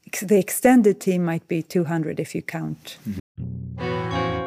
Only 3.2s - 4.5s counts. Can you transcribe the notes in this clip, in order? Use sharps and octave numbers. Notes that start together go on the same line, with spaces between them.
F2 B2 F#3
A2 E3 B3 F#4
E1 F2 B3 C#4 F#4 C5 F5 C#6